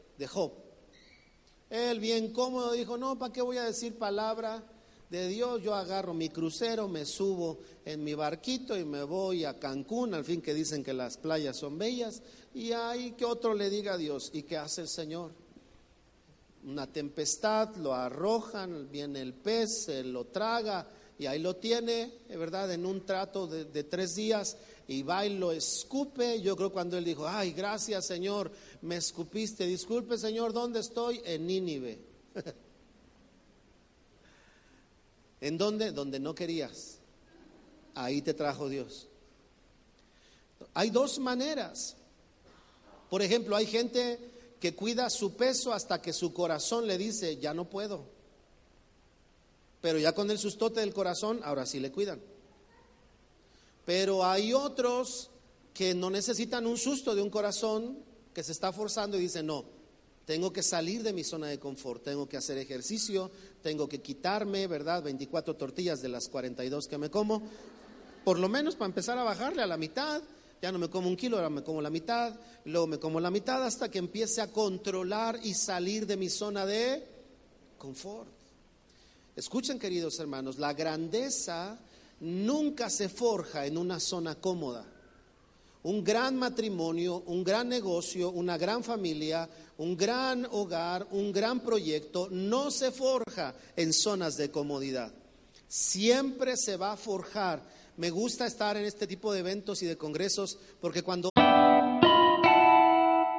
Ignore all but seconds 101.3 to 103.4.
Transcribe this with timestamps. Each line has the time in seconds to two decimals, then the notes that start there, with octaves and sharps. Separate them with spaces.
101.37 B3 D4 E5 G5
102.03 F4 D#5 B5
102.44 E4 F#5 A5